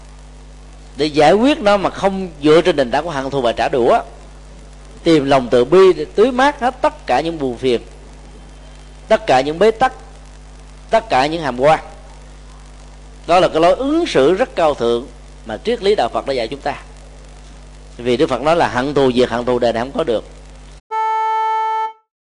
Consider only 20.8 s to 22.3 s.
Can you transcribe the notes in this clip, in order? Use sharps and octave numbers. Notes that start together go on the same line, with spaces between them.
A4